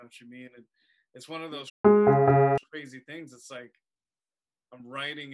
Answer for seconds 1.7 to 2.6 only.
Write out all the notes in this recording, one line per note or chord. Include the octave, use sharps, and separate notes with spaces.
G#3
C#3
C#3